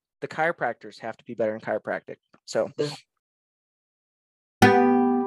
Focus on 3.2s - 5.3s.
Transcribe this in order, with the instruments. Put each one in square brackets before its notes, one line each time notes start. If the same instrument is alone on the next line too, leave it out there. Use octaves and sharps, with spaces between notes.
[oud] B3 [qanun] G4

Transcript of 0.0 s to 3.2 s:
the chiropractors have to be better in chiropractic. So so